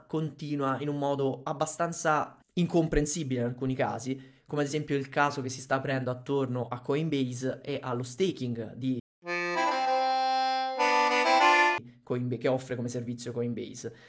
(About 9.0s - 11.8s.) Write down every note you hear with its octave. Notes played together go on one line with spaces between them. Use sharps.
F3
C4 E4
D4
C4
C4
B3 D4
B3 D4
C4 E4
D4 F4